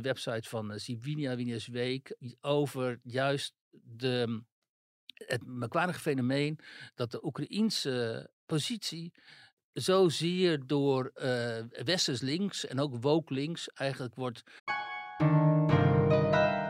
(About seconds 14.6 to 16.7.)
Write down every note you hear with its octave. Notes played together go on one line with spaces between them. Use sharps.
F#5 G#5 C#6
D3 D#3 D4
G1 C3 C4 A#4 F5
B4 D#5
E5 F5 G5 A#5 B5 F#6